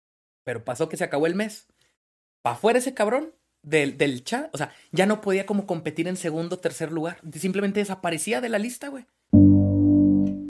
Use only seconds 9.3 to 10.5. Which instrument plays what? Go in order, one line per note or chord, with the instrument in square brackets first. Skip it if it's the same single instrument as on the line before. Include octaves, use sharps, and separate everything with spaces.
[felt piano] G1